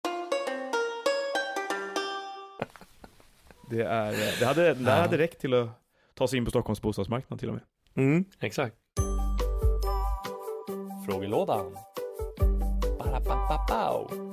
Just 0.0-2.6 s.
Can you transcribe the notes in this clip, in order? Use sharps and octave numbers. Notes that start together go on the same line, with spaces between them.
F4
C#5
C4
A#4
C#5
G5
G4
G3
G4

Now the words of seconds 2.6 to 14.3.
Det, är, det, hade, det hade räckt till att ta sig in på Stockholms bostadsmarknad till och med. Mm, exakt. Frågelådan. Frågelådan.